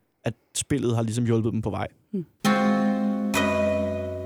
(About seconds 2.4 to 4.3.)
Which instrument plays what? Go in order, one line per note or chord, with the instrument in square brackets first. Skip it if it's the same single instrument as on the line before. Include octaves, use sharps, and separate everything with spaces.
[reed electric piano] G#3 [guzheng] C4 F4 F#4
[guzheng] F#2 B4 D#5